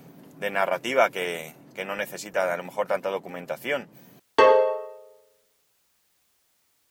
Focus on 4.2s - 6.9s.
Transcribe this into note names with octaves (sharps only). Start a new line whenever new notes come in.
G#4 A4 C5 D#5 A5 C#6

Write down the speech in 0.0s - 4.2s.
de narrativa que, no necesita a lo mejor tanta documentación,